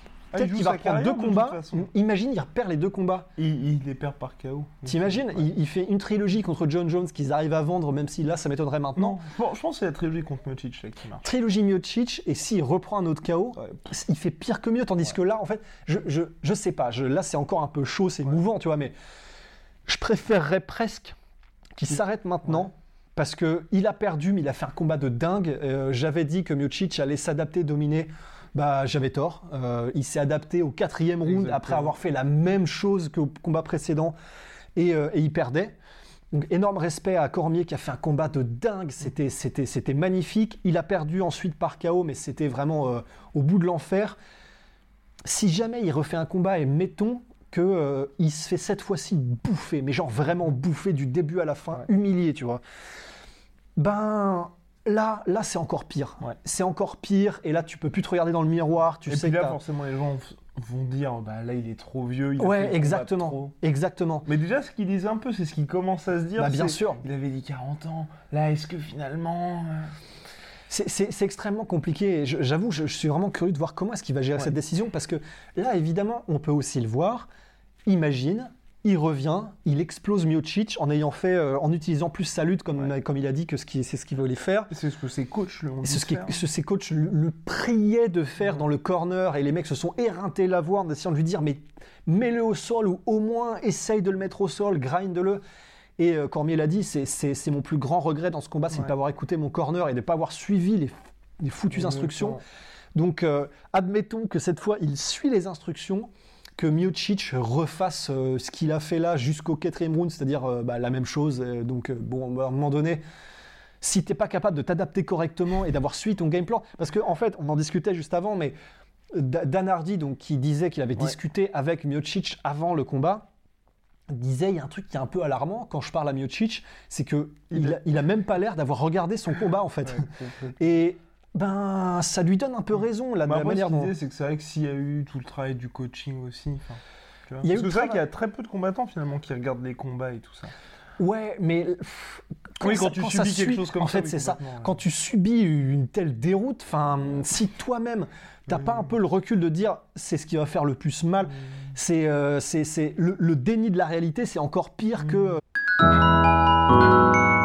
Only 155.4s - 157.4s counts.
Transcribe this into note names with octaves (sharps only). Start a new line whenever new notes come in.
G#6
F#6
E2 E3 G#3 E4 E6
B5
G#5
B5
G#2 F#3 B3 C#6
F#6
E6
C#7